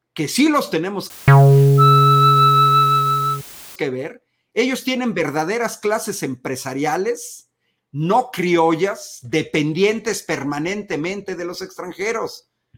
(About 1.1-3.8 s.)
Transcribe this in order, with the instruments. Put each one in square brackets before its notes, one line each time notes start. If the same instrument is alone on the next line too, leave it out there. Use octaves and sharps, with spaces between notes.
[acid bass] C#3
[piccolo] E6